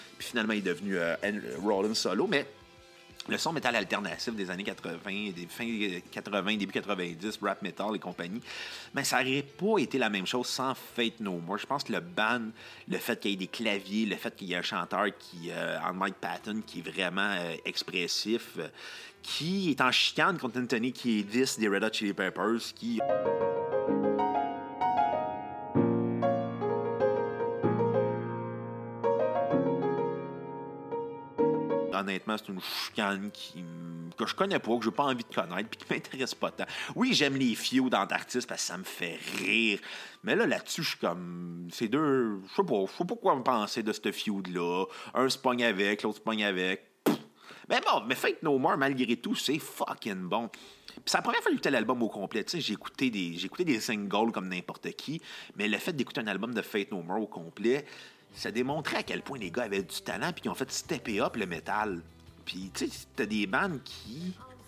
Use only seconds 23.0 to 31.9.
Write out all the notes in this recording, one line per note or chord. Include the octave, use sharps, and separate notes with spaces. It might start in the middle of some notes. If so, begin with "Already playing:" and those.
Already playing: C#3 C#5 F5
C5 D#5
A#4 C#5
A#4 C#5
A#4
G#4 C5
D#3 G#3 C#4 A#4
G#4 C5
F#5 A#5
F5 G#5
F#5 A#5
F5 G#5
D#5 F#5
A#2 F3 A#3 C#4
C#5 F5
G#4
A#4
A#4
G#4 C5
A#4
A#4
A#2 F3 G#3 G#4
A#4
G#4 C5
A#4 C#5
C5 D#5
C#5 F5
C#3 F3 C4 A#4 C#5
A#4
G#4
A#4
A#4
D#3 A#3 C#4 A#4
A#4
A#4 C#5